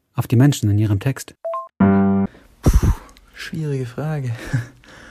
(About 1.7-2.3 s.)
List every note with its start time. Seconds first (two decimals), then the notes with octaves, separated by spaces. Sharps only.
1.80 G2 G3